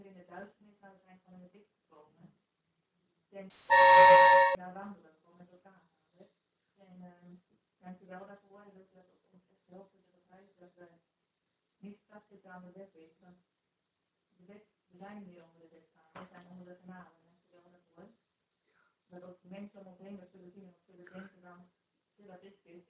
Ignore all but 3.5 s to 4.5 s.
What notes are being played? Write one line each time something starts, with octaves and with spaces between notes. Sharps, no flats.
C#5 A5 A#5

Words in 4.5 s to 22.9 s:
daar wandelen we gewoon met elkaar vader. En uh, dank u wel daarvoor. En dat u dat ook ons echt helpt te begrijpen dat we niet vastzitten aan de wet, weet je. De wet, we zijn onder de wet staan. We zijn onder de genade. Dank u wel daarvoor. Dat ook mensen om ons heen dat zullen zien of zullen denken dan, dat is dit.